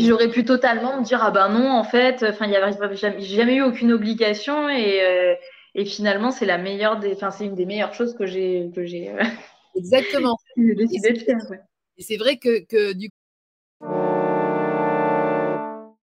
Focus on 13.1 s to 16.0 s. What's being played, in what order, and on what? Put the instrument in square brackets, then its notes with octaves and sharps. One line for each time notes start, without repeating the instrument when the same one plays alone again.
[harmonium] D#3 F#3 [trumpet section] A3 D4 A5